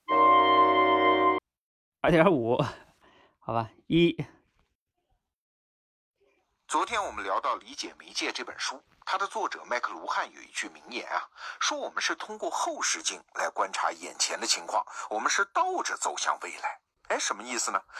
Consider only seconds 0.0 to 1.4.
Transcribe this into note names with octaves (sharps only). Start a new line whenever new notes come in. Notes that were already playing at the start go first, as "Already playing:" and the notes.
F#2 A#3 D#4 F#4 D5 C6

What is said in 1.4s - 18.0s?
二点五，好吧，一。昨天我们聊到《理解媒介》这本书。它的作者麦克卢汉有一句名言啊，说我们是通过后视镜来观察眼前的情况，我们是倒着走向未来。哎，什么意思呢？